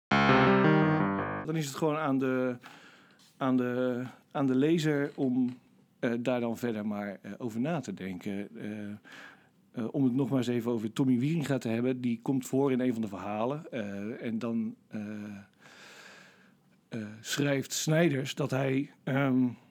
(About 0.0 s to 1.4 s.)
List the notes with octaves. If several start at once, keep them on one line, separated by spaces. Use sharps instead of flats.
C#2
C3
G3
D#3
G1
G2
G1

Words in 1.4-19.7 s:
Dan is het gewoon aan de, aan de, aan de lezer om eh, daar dan verder maar eh, over na te denken. Om het nog maar eens even over Tommy Wieringa te hebben. Die komt voor in een van de verhalen. en dan... schrijft Snijders dat hij ehm,